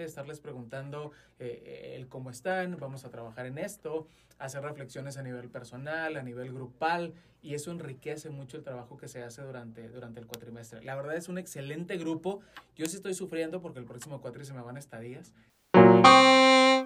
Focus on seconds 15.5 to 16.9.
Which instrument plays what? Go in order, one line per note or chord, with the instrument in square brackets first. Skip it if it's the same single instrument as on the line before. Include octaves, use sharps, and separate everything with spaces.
[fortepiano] A#2 F#3
[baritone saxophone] C4 [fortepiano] G5 C#6 D#6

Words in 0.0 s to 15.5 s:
estarles preguntando eh, el cómo están, vamos a trabajar en esto, hacer reflexiones a nivel personal, a nivel grupal, y eso enriquece mucho el trabajo que se hace durante, durante el cuatrimestre. La verdad es un excelente grupo. Yo sí estoy sufriendo porque el próximo cuatri se me van estadías.